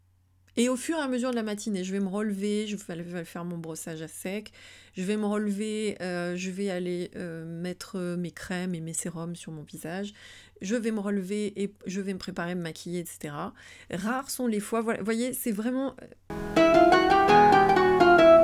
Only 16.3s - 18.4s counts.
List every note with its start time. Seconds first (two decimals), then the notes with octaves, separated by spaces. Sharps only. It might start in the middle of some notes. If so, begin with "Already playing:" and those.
Already playing: F#2 E3 G#3
16.56 E4 E5
16.74 F4 F5
16.92 F#4 F#5
17.10 G4 G5
17.28 E2 B2 G#3 B3 G#4 G#5
17.52 G4 G5
17.69 G5
17.76 F#4 F#5
18.00 F4 F5
18.18 E4 E5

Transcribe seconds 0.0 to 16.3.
Et au fur et à mesure de la matinée, je vais me relever, je vais faire mon brossage à sec, je vais me relever, euh, je vais aller euh, mettre mes crèmes et mes sérums sur mon visage, je vais me relever et je vais me préparer, me maquiller, etc. Rares sont les fois, vous voyez, c'est vraiment euh,